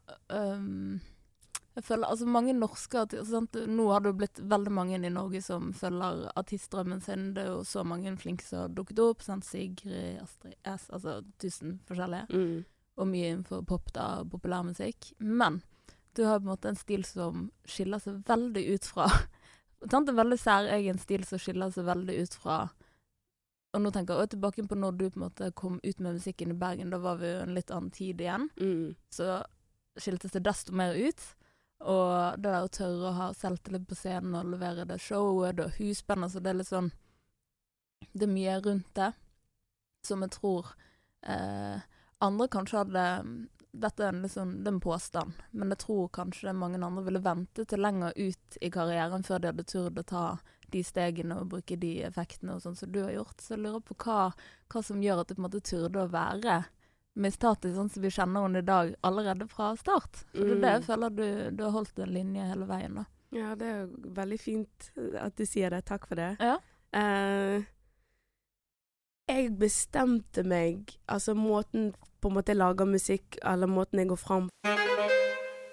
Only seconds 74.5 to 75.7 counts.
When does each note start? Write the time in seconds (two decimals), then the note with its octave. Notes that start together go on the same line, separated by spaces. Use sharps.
74.65 G#3
74.75 G#4
74.86 B4
74.97 G#3
75.07 C5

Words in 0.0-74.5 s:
um, Jeg føler altså mange norske artister sant? Nå har det jo blitt veldig mange i Norge som følger artistdrømmen sin. Det er jo så mange flinke som har dukket opp. Sant? Sigrid, Astrid S, altså tusen forskjellige. Mm. Og mye innenfor pop, da, populærmusikk. Men du har på en måte en stil som skiller seg veldig ut fra sant? En veldig særegen stil som skiller seg veldig ut fra Og nå tenker jeg tilbake på når du på en måte kom ut med musikken i Bergen. Da var vi jo en litt annen tid igjen Mm. så skiltes det desto mer ut. Og det der å tørre å ha selvtillit på scenen og levere det showet og husband, altså det er litt sånn Det er mye rundt det som jeg tror eh, andre kanskje hadde dette er liksom, det er en påstand, men jeg tror kanskje mange andre ville vente til lenger ut i karrieren før de hadde turt å ta de stegene og bruke de effektene og sånn som du har gjort. Så jeg lurer på hva, hva som gjør at du på en måte turde å være Miss Tati sånn som vi kjenner henne i dag, allerede fra start. For det er det jeg Mm. føler du, du har holdt en linje hele veien, da. Ja, det er jo veldig fint at du sier det. Takk for det. Ja. Uh, jeg bestemte meg Altså måten på en måte lager musikk, eller måten jeg går fram